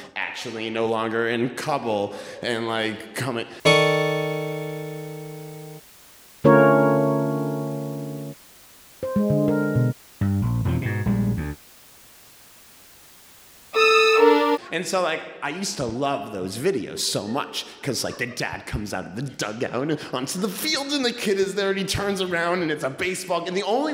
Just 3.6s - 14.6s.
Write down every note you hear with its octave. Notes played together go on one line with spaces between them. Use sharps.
D#3 A4 D5 C#6 D#6
D3 A3 C#4 F4 A#4 C#5
C5
G#3
D3
A#4
B2
G2
A#1
E1 F2 E3 F3
G#2 B2
A#1 G3 G#3
D2
A4 D#6 E6
D4 A#4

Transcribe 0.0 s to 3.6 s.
actually no longer in Kabul and like coming.